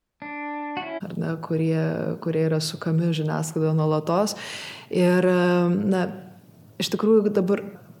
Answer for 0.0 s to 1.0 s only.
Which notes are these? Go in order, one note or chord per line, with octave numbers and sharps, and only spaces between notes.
D4
F#4
C#4 E4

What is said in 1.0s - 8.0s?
ne, kurie, kurie yra sukami žiniasklaidoje nuolatos. Ir na, iš tikrųjų dabar